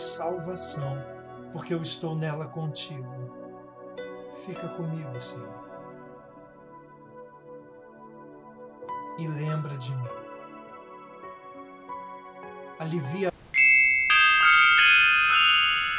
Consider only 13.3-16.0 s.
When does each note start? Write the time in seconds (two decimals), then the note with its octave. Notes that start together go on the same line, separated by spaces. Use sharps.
13.54 C7 C#7 E7
14.10 D#6 G6 G#6 D7 E7 G7
14.41 D#6 F6 C#7
14.61 D7
14.77 F#6 G#6 A6 D#7 F#7
15.30 E6 F#6 F7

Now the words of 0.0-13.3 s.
salvação, porque eu estou nela contigo. Fica comigo, Senhor. e lembra de mim. Alivia